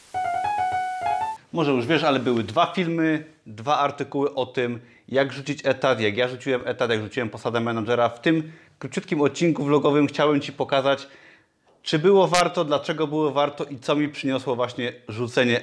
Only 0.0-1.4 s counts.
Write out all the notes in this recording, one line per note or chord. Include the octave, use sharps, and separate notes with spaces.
F#5
F5
F#5
G#5
F#5
F#5
F5
G#5
F#5
A5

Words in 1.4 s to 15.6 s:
może już wiesz, ale były dwa filmy, dwa artykuły o tym, jak rzucić etat, jak ja rzuciłem etat, jak rzuciłem posadę menadżera. W tym króciutkim odcinku vlogowym chciałem Ci pokazać, czy było warto, dlaczego było warto i co mi przyniosło właśnie rzucenie